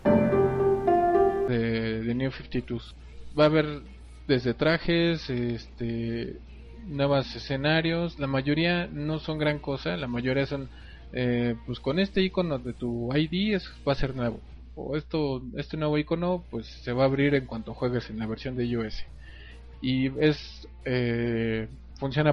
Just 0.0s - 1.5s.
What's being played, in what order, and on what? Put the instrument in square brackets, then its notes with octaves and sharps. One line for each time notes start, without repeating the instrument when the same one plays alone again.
[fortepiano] F2 C3 A3 D5
G4
G4
F4
G4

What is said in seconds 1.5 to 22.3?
de, de New 52 va a haber desde trajes este nuevos escenarios la mayoría no son gran cosa la mayoría son eh, pues con este icono de tu ID es, va a ser nuevo. O esto este nuevo icono pues se va a abrir en cuanto juegues en la versión de iOS. Y es eh, funciona